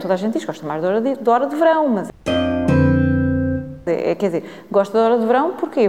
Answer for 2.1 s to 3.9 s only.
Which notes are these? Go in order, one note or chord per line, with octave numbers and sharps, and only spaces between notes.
F2 D4 D#5
F2 D3 C4 B4 C5